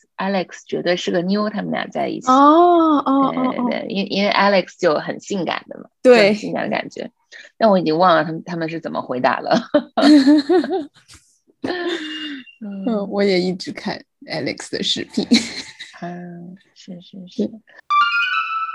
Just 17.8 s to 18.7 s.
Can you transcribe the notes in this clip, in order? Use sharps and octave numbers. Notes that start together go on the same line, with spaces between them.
D6
F6
D#7
F#6
E6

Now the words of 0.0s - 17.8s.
Alex 绝对是个妞，他们俩在一起。哦哦对对对，因因为 Alex 就很性感的嘛，对，性感的感觉。但我已经忘了他们他们是怎么回答了。嗯，我也一直看 Alex 的视频。嗯，是是是。